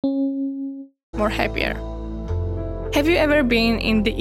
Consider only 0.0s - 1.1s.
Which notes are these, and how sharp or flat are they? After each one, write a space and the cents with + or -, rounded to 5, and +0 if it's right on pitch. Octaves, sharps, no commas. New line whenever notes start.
C#4 -25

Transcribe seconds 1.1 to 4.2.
more happier. Have you ever been in the